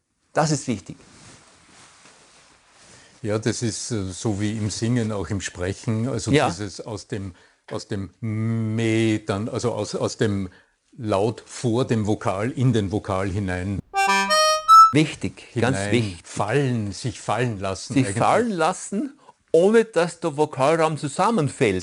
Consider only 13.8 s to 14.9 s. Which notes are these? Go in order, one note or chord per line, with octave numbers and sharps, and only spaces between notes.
G4
G3
D#5
E6